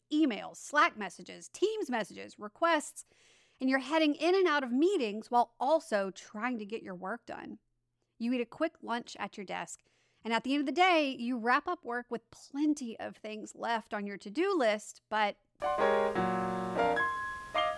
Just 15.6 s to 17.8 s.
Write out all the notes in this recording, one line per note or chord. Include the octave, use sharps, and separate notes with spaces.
D5 F#5 C6
G#3 G4 G#4 A#4 C#5
A#2 F#3
F2 D4 A#4 F5
C6 G#6
D#5 F5 D6 C7 F7 G7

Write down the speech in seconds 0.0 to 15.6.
emails, Slack messages, Teams messages, requests, and you're heading in and out of meetings while also trying to get your work done. You eat a quick lunch at your desk, and at the end of the day, you wrap up work with plenty of things left on your to do list, but